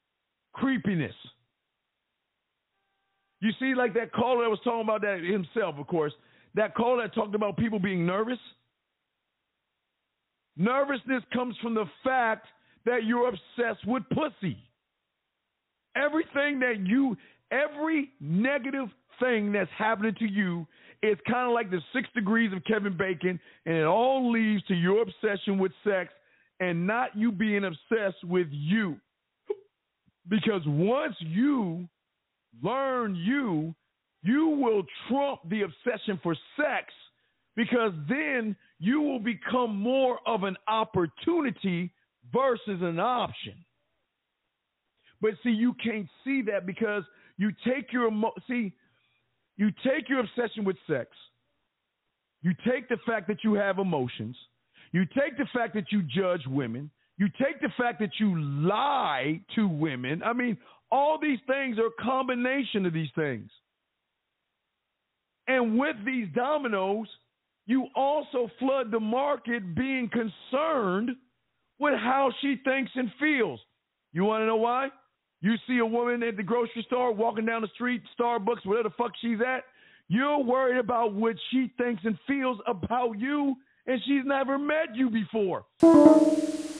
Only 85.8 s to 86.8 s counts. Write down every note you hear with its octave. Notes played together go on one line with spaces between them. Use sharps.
E4
D4
D#4